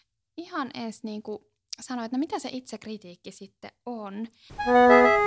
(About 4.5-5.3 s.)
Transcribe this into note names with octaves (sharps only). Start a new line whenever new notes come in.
G#5
B3
F#5
G#4 E5
E5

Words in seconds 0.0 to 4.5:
ihan ensin niin kuin sanoa, että no mitä se itsekritiikki sitten on,